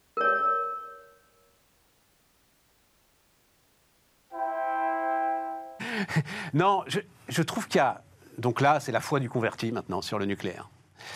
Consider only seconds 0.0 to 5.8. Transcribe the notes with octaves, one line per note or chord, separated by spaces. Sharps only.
A#4 C#5
E4 C5 G5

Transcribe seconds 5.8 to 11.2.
non, je, trouve qu'il y a donc là, c'est la foi du converti maintenant sur le nucléaire.